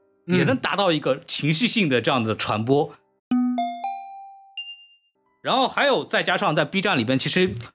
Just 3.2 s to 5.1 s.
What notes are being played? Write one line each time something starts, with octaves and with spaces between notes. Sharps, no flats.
B3
F5
G5
F7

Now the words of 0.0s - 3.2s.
也能达到一个情绪性的这样的传播。